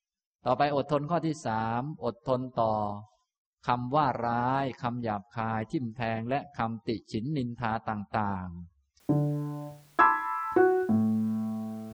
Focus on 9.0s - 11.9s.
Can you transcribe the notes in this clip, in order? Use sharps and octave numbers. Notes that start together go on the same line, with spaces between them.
D3
A5 B5 C6 D6 E6 G#6
F#4
A2